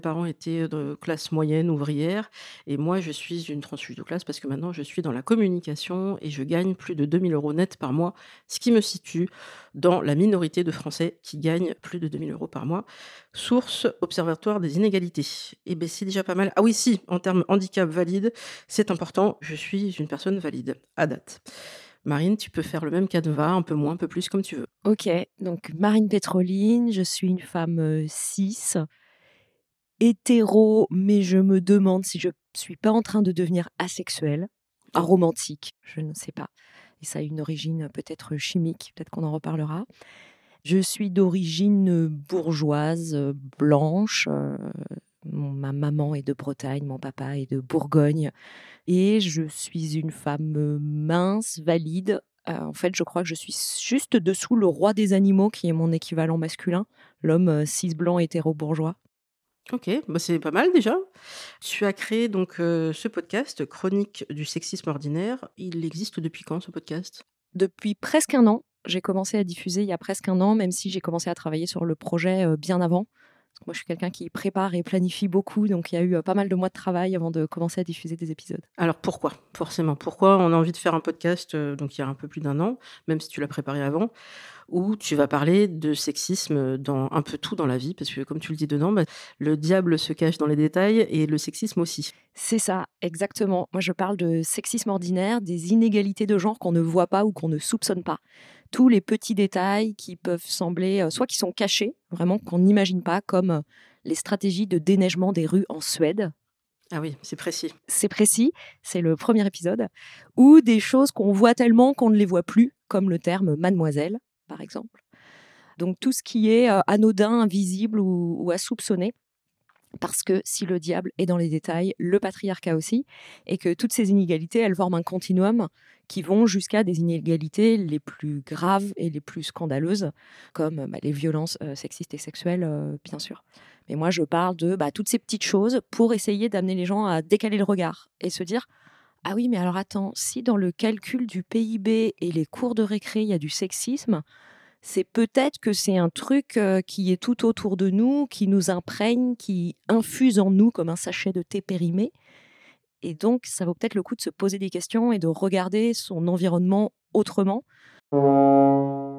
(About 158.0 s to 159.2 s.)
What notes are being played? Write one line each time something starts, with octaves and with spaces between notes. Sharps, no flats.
C#3